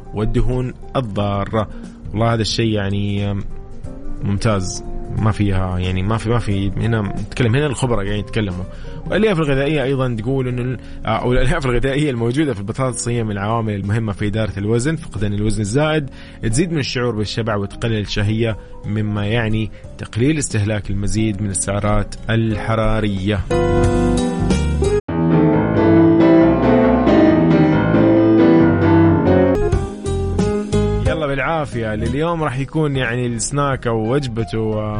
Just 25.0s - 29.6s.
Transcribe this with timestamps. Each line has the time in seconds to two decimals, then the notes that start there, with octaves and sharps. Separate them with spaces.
25.08 E2
25.30 C3 D#3 A3
25.53 A1
25.74 G2 E3 A3
25.96 A2
26.18 E3 G3 C4 E4
26.41 B1
26.62 B2 A3 C4 F#4
26.84 B1
27.06 A2 G3 D#4
27.28 E2
27.50 C3 D#3 G3
27.72 A1
27.94 A2 G3 C4
28.16 A2
28.38 E3 G3 B3
28.60 G1
28.81 G2 E3
29.04 F#1
29.25 F#2 F#3 C4 F#4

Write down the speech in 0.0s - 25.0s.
والدهون الضارة. والله هذا الشيء يعني ممتاز. ما فيها يعني ما في ما في هنا نتكلم هنا الخبراء قاعدين يتكلموا. والألياف الغذائية أيضا تقول إنه أو الألياف الغذائية الموجودة في البطاطس هي من العوامل المهمة في إدارة الوزن فقدان الوزن الزائد تزيد من الشعور بالشبع وتقلل الشهية مما يعني تقليل استهلاك المزيد من السعرات الحرارية.